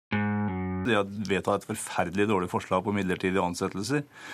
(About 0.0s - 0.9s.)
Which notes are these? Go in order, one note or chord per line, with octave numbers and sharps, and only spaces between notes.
G#2
F#2